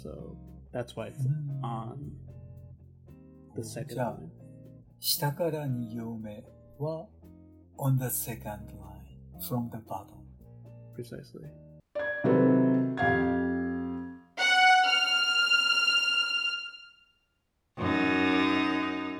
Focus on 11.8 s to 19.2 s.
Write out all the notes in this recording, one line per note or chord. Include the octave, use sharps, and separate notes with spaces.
D5 G#6
C3 D#3 F#3 C4 A4 B4
F2 G4 F5 G#6
F#5
F6
F#2 D#4